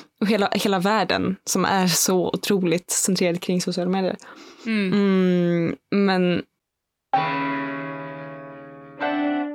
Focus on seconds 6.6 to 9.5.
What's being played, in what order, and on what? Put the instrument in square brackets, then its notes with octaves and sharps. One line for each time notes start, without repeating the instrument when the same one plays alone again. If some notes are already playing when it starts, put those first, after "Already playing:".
[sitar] D#2 C#3 C#4 [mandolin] B4 E5 [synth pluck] G5
[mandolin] C4 E5 F#5 [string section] D4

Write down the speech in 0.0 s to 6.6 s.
och hela, hela världen som är så otroligt centrerad kring sociala medier. Mm. Mm, men